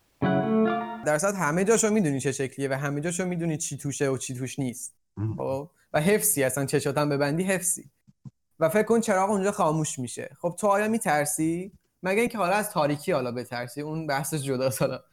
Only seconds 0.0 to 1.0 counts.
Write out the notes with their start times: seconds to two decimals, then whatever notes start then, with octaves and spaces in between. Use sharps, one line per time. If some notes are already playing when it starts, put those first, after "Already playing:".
0.22 C#3 F#3 E4 F#5
0.43 A3
0.65 F4 F5 D6
0.81 A#5